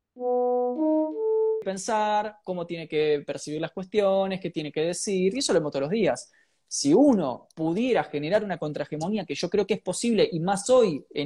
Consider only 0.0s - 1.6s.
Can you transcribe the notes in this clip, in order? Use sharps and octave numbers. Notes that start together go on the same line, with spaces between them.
B3
D#4
A4